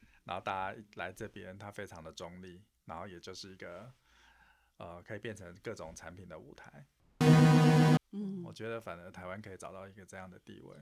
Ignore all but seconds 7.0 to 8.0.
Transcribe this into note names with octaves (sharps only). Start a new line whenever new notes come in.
D#3 B3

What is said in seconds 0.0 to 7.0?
然后大家来这边，它非常的中立，然后也就是一个呃，可以变成各种产品的舞台。